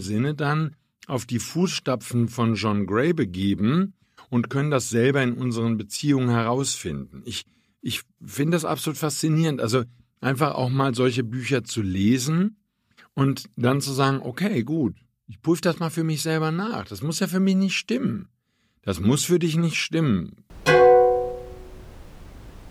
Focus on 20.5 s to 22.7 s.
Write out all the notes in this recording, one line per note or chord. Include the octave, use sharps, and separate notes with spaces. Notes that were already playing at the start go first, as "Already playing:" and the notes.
F#4 B4 C5 G#5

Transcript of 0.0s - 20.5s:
Sinne dann auf die Fußstapfen von John Gray begeben und können das selber in unseren Beziehungen herausfinden. Ich, ich finde das absolut faszinierend. Also einfach auch mal solche Bücher zu lesen und dann zu sagen, okay, gut, ich prüfe das mal für mich selber nach. Das muss ja für mich nicht stimmen. Das muss für dich nicht stimmen.